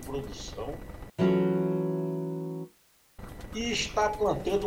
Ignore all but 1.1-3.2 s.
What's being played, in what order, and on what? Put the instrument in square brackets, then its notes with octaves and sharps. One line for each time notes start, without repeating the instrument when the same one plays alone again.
[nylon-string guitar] E3 F#3 A3 C#4 F4 F#4